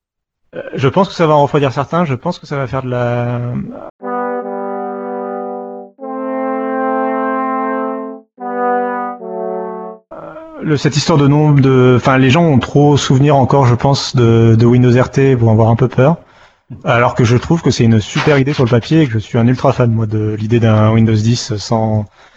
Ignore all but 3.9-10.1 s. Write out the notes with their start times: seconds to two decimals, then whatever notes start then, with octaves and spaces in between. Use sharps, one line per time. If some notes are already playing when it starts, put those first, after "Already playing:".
4.02 G3 B3
4.42 G3 B3
6.01 A3 C4
8.39 G3 B3
9.19 F#3 A3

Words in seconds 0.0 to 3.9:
Euh, Je pense que ça va en refroidir certains. Je pense que ça va faire de la